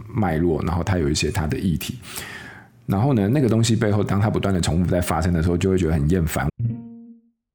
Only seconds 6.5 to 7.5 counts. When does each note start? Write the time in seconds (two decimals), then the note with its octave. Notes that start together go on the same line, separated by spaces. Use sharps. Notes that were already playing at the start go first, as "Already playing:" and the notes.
6.59 A#2
6.65 A3
6.70 A#3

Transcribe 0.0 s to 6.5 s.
脉络，然后它有一些它的议题，然后呢，那个东西背后，当它不断的重复在发生的时候，就会觉得很厌烦。